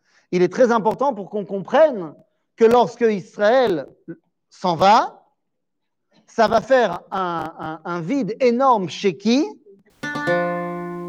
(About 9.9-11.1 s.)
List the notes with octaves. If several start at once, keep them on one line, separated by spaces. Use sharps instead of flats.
D4
D4
F3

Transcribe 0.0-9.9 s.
Il est très important pour qu'on comprenne que lorsque Israël s'en va, ça va faire un, vide énorme chez qui?